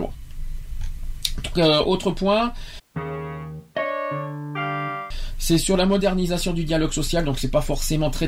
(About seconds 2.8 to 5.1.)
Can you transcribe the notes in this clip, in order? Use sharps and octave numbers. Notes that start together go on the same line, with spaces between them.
D#2 C#3
D4 C#5 D#5
D3
G3 G4 F5